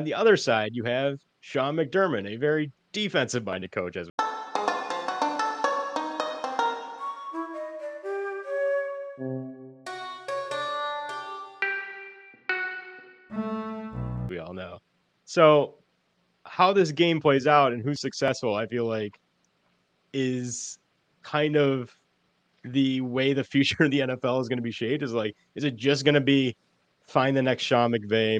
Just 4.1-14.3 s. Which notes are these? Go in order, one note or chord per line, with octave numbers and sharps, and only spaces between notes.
A4
G#3
F4
F3
F#4
D4
A4
C#5
D#4
D#5
C4
A#4
C#6
E4
D#5
D5
G4
C#5
C3
F#4
C#5
D4
G4
G4
F#4
A3
B1